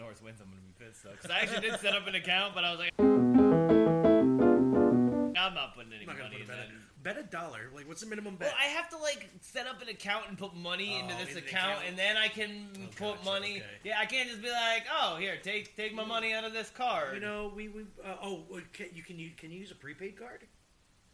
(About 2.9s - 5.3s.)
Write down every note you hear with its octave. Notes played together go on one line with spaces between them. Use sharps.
G#3 C4
B2
G#3 C4
E3
A3 E4
E3
A3 E4
C3
G#3 B3 D4 F4
C3
G#3 B3 D4 F4
B2
B3 D4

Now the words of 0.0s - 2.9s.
horse wins, I'm gonna be pissed though. Because I actually did set up an account, but I was like,